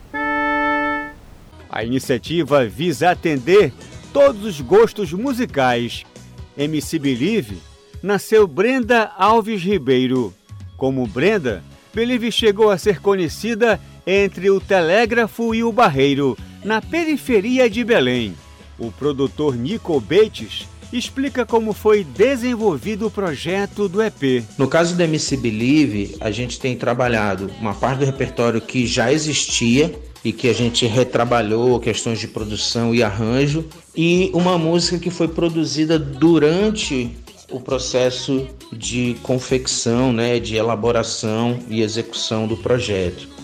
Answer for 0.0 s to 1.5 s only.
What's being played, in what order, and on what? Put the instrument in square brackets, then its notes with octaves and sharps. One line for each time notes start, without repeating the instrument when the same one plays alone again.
[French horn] D4 [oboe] A4